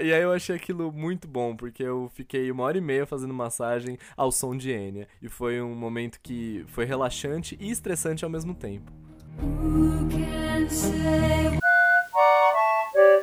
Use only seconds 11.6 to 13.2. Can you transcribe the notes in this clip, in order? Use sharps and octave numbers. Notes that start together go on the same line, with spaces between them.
F5 F#6
D5 F#5 A#5 C#6
E5 A5 C#6
G4 C#5 D5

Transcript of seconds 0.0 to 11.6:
E aí eu achei aquilo muito bom, porque eu fiquei uma hora e meia fazendo massagem ao som de Enya. E foi um momento que foi relaxante e estressante ao mesmo tempo.